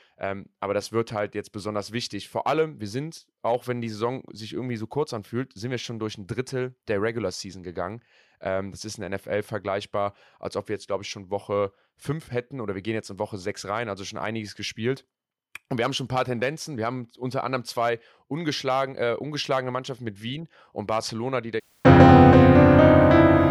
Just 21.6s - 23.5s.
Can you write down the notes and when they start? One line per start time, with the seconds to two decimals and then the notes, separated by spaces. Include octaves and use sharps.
21.85 G1 F2 C#3 F3 C4
22.00 C4
22.09 B3
22.33 C4
22.55 D4
22.79 D#4
23.11 E4